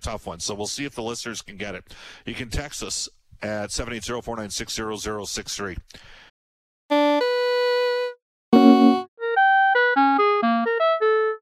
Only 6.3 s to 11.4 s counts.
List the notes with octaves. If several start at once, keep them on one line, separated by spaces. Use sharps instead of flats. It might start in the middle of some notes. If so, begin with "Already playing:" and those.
D4
B4
A#3 C#4 F#4
A#4
G5
B4
C#4
G#4
A#3
A#4
E5
A4